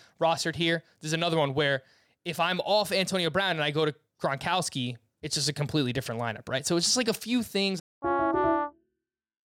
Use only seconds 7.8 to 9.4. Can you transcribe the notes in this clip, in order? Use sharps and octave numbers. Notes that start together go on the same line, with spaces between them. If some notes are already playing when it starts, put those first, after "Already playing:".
C#4 F4
E4
D4 F#4
E4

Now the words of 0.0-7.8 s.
rostered here. There's another one where if I'm off Antonio Brown and I go to Gronkowski, it's just a completely different lineup, right? So it's just like a few things.